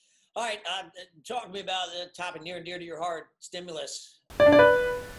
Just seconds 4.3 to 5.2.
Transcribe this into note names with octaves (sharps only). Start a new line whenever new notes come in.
D5
D4
D5
B4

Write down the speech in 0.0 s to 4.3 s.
All right. Uh, talk to me about the topic near and dear to your heart stimulus.